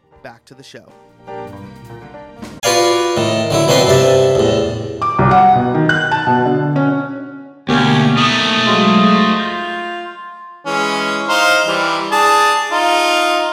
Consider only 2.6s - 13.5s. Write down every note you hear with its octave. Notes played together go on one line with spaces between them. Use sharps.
F4 F#4 B4 D5 F5 G#5
A2 D#3
D3 F#3 E4
B2 F#3 C4 D4 B4 C6
G2 C3 E5 A5
E2 A2
D6
C2
F#5
B2
D#3
F#6
A5
B2
D3
C#4
D2 B2 A#3 C#4 G4 C#5
A3 D#4 D#6
F#3 G#3 C5 D#5 F5
F4 G6
E3 G#3 C#4
D#4 C5 F5
E3 G3
D4 G#4 A5
D#4 F4